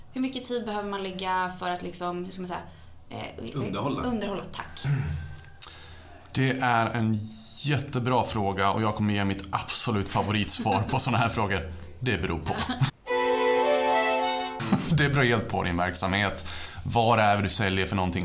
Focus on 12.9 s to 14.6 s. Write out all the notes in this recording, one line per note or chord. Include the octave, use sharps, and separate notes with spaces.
C4 F#4 A4 B4
B4
D5
E5
F#5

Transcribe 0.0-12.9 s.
Hur mycket tid behöver man lägga för att liksom, hur ska man säga, eh, Underhålla. Underhålla, tack. Det är en jättebra fråga och jag kommer ge mitt absolut favoritsvar på sådana här frågor. Det beror på.